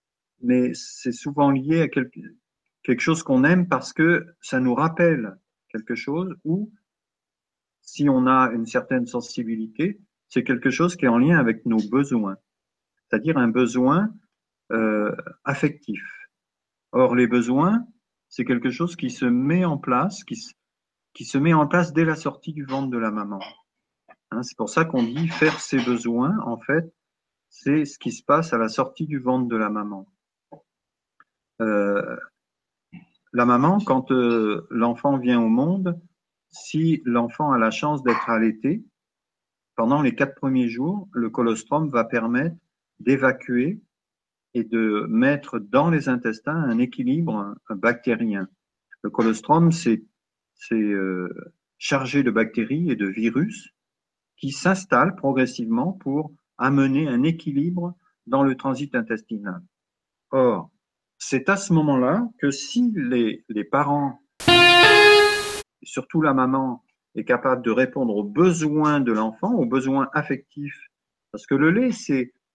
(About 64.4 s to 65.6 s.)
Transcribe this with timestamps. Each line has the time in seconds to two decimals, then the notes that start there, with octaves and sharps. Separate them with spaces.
64.48 F4
64.83 G#4